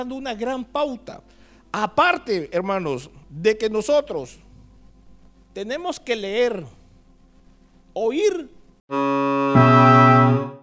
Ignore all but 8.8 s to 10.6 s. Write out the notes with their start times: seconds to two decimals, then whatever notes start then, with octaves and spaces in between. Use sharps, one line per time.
8.92 C#3
9.56 B2 E5 G5